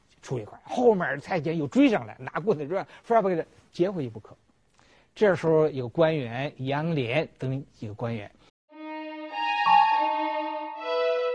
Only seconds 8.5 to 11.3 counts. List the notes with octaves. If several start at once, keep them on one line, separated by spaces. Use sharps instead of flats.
D#4
G#5 A#5
A5 C#6
D#4
B4 E5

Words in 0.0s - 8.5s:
出一块后面太监又追上来，拿棍子追，非要把他接回去不可。这时候有官员杨涟等几个官员，